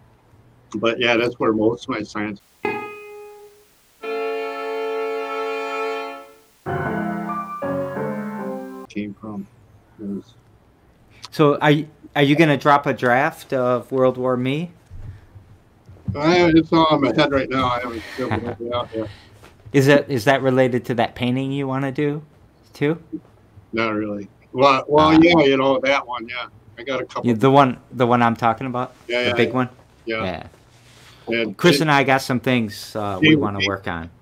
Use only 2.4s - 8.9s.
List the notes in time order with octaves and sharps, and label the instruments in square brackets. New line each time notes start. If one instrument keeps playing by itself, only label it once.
[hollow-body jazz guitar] G#4
[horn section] C#4 F4 A4
[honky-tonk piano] F#1 D#2 C3 F#3 F4 F#6
F2 G#3 E4 A4 F5
D6
F#2 C#3 C#4
D3 G#3 A3 A4 C5
G3 C4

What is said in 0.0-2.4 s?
But yeah, that's where most of my signs